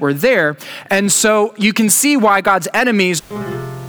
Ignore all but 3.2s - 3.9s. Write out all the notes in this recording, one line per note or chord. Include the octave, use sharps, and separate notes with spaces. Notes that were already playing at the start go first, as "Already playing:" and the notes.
G#3
C3
G3
F3
C3